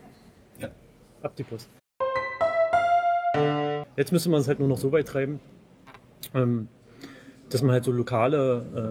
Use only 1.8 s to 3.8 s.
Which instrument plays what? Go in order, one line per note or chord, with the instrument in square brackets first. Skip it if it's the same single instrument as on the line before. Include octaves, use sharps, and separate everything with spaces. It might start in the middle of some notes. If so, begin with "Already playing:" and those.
[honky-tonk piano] C5
B6
E5
F5
D3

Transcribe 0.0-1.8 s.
Ja. ab die Post.